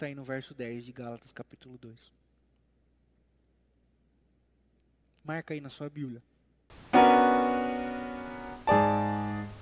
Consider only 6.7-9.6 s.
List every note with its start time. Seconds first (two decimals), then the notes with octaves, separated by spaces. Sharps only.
6.93 B3 C#4 D4 F#4 A#4 B4
8.67 G#2 G#4 D5 A5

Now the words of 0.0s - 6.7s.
aí no verso 10 de Gálatas, capítulo 2. Marca aí na sua Bíblia.